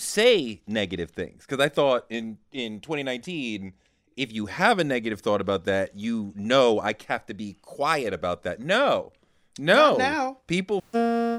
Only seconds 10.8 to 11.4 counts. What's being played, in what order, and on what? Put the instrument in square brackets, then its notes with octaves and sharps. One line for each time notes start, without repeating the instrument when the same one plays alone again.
[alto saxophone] A#3